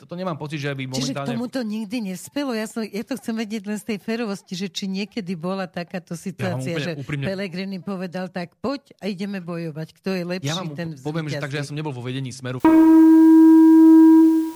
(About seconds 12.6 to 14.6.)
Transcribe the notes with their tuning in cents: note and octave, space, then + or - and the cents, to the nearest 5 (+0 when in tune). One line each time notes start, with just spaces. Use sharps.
E4 -45